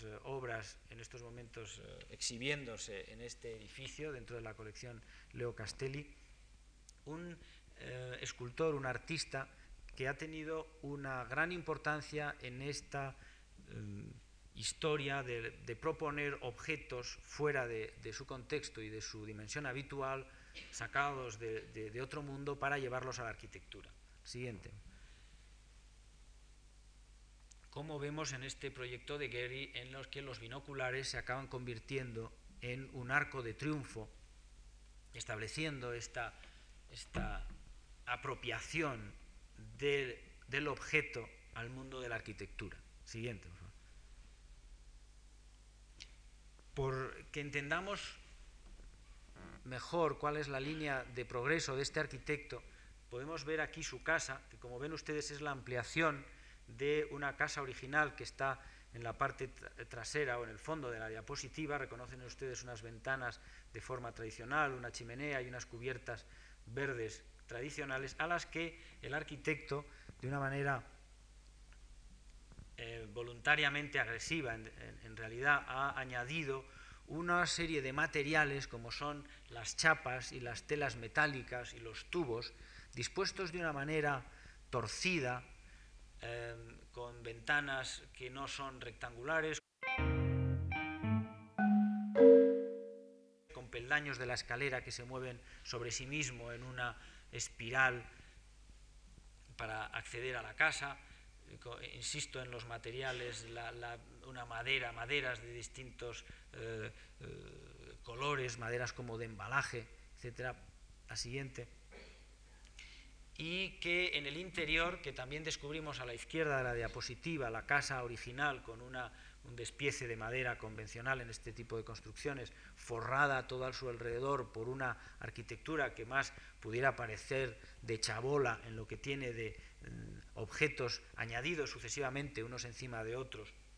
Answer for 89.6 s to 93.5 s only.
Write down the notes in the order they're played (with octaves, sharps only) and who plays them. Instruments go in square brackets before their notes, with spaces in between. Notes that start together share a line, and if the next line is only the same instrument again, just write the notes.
[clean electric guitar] C5 G5
[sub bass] D#2 [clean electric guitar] C3 D#4 A#4
[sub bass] F2
[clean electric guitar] D#4 G5
[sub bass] G#2 [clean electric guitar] A3
[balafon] G#3
C4 A#4 C#5